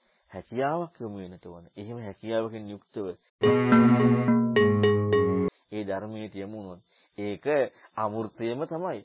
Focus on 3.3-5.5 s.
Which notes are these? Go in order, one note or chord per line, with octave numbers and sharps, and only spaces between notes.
B2 G#4
A#3
G#4
A#3
G#2 G#4
G#4
F#2 G#4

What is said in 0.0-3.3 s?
හැකියාවක් යොමු වෙන්නට ඕන. එහෙම හැකියාවකින් යුක්තව